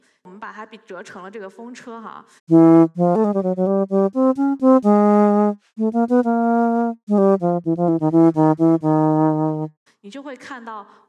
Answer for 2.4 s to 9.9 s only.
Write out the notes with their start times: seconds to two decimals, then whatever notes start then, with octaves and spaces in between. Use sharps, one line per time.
2.50 E3
2.97 F3
3.16 A3
3.24 G#3
3.34 G3
3.43 F#3
3.56 F#3
3.67 G3
3.90 G3
4.14 C4
4.37 C#4
4.61 C4
4.84 G#3
5.78 A3
5.93 A#3
6.09 B3
6.24 A#3
7.08 G#3
7.18 G3
7.41 F3
7.65 E3
7.77 F3
7.88 E3
8.00 D#3
8.12 E3
8.35 D#3
8.59 E3
8.82 D#3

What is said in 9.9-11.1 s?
你就会看到